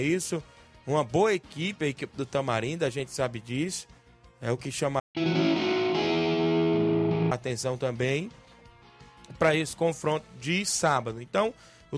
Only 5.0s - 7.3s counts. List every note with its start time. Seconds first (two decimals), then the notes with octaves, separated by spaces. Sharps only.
5.17 E3 E4
5.26 F#4
5.35 C#4 E4
5.55 A2 D#4 F#4
5.95 E3 E4 G#4
6.34 E3
6.72 A2
7.11 E3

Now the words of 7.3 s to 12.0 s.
a atenção também para esse confronto de sábado. Então, o